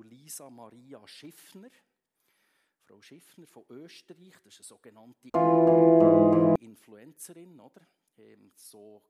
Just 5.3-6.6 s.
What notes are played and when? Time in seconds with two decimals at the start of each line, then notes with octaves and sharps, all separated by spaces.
5.34 E3 F4
5.67 E3
6.00 G#2
6.32 E3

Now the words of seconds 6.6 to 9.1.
Influencerin, oder? Ähm, so